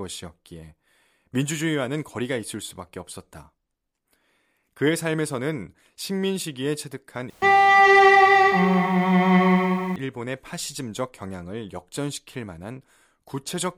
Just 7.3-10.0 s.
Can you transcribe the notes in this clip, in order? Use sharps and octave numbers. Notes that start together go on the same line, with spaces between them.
G4
F#3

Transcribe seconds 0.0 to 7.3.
것이었기에 민주주의와는 거리가 있을 수밖에 없었다. 그의 삶에서는 식민 시기에 체득한